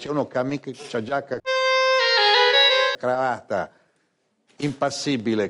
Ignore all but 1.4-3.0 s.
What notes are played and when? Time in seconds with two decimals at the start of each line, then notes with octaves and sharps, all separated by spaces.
1.47 C5
2.00 A#4
2.18 G#4
2.35 B4
2.53 C#5
2.70 C5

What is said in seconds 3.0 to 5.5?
cravatta impassibile